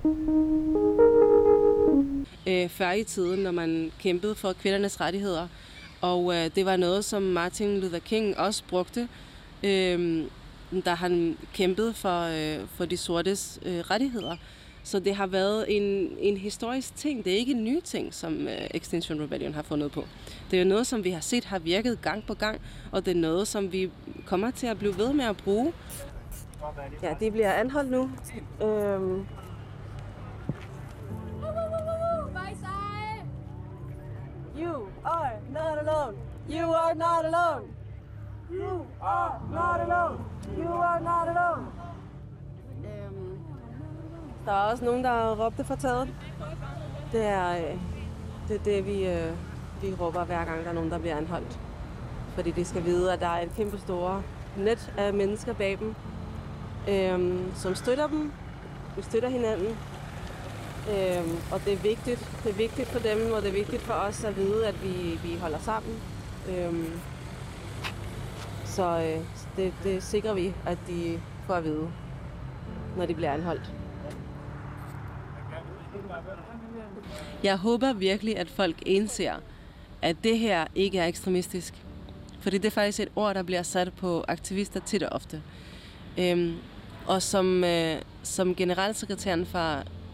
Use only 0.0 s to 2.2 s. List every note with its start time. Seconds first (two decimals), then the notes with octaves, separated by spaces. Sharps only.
0.05 D#4
0.28 D#4
0.75 G#4
0.99 A#4
1.22 G#4
1.45 G#4
1.87 D#4
1.92 C#4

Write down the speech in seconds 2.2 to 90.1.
øh, før i tiden, når man kæmpede for kvindernes rettigheder. Og øh, det var noget, som Martin Luther King også brugte, øh, da han kæmpede for, øh, for de sortes øh, rettigheder. Så det har været en, en historisk ting. Det er ikke en ny ting, som øh, Extinction Rebellion har fundet på. Det er noget, som vi har set har virket gang på gang, og det er noget, som vi kommer til at blive ved med at bruge. Ja, de bliver anholdt nu. Øhm. You are not alone. You are not alone. You are not alone. You are not alone. Der er også nogen, der råbte fra taget. Det er øh, det, er det vi, øh, vi råber hver gang, der er nogen, der bliver anholdt. fordi de skal vide, at der er et kæmpe store net af mennesker bag dem, øhm, som støtter dem. Vi støtter hinanden. Øhm, og det er vigtigt. Det er vigtigt for dem, og det er vigtigt for os at vide, at vi, vi holder sammen. Øhm, så øh, det, det sikrer vi, at de får at vide, når de bliver anholdt. Jeg håber virkelig, at folk indser, at det her ikke er ekstremistisk. Fordi det er faktisk et ord, der bliver sat på aktivister tit og ofte. Øhm, og som, øh, som generalsekretæren fra